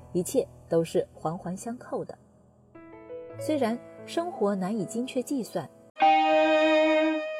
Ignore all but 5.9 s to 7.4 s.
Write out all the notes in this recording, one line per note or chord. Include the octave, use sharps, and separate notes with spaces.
D#4 D#5 G5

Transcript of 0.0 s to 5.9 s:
一切都是环环相扣的。虽然生活难以精确计算，